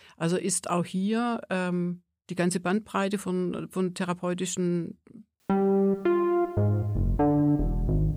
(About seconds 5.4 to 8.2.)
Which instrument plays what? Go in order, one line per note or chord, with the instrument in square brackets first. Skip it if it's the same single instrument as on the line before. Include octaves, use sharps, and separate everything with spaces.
[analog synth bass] G3
F4
G#2
F#1
D3
E1
G#1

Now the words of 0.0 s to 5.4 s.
Also ist auch hier ähm, die ganze Bandbreite von, von therapeutischen